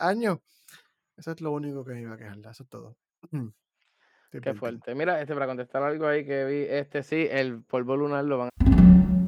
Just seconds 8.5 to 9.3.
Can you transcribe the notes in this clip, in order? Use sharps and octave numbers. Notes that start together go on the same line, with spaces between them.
B3
C#4
E3
F#3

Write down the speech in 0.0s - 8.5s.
años. Eso es lo único que me iba a quejar. Eso es todo. Qué fuerte. Mira, este, para contestar algo ahí que vi, este sí, el polvo lunar lo van